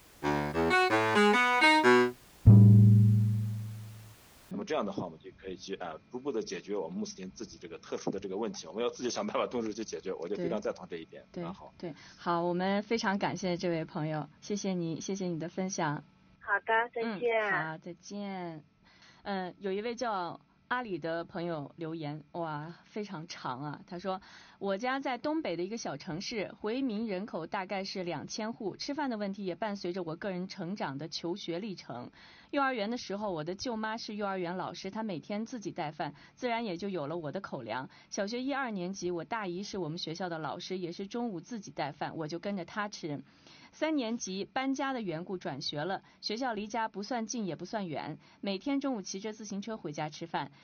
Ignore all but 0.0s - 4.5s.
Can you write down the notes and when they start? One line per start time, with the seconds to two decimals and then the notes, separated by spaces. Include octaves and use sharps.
0.24 D2
0.54 E2
0.70 F#4
0.90 A2
1.15 G#3
1.33 B3
1.61 D#4
1.84 B2
2.47 A2 G3